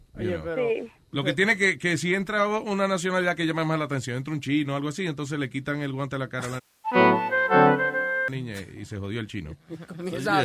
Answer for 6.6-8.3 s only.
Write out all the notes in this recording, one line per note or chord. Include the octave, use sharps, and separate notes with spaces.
A5
A2 F#3 B3 B5
A5
C5
D3 F#3 C4 F#4 A4 C5
B4
C5
C5